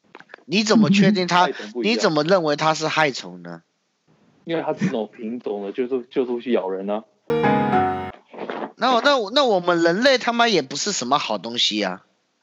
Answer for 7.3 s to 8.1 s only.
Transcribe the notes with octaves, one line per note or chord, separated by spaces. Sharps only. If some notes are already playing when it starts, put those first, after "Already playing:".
Already playing: D#2 A#3 A#4
C#3 G#3 B3 G#4
F#2 F#3 F#4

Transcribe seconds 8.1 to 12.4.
啊。那我那我那我们人类他妈也不是什么好东西啊。